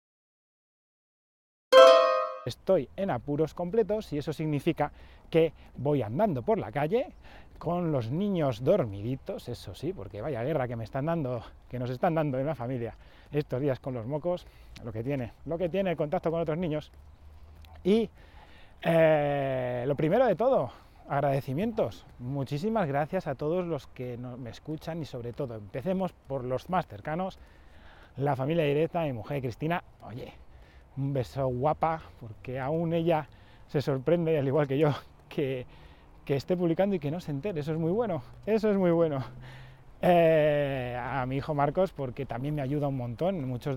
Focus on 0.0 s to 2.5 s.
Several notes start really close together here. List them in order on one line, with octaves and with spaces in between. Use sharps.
C5 E5 C#6 D#5